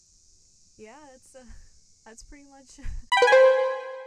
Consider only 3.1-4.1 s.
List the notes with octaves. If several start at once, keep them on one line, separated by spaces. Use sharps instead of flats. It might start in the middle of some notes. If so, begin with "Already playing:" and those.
B5
G5
B4
G#5
C5